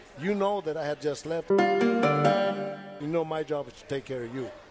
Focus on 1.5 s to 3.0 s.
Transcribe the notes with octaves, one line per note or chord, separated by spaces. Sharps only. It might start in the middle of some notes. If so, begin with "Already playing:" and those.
Already playing: G3
F4
A#3
D3 D5
G3 F5